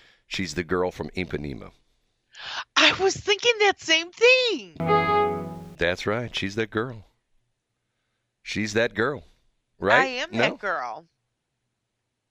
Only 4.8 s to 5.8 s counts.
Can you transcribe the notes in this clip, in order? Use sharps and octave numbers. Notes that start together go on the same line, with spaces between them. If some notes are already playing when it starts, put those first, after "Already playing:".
Already playing: F#2 E3 B3
G#4